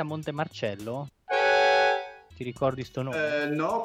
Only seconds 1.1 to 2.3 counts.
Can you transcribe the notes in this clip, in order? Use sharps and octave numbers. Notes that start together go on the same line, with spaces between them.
G4 A4 B4 C#5 F#5 G#5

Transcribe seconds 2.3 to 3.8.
Ti ricordi sto nome? Eh, no,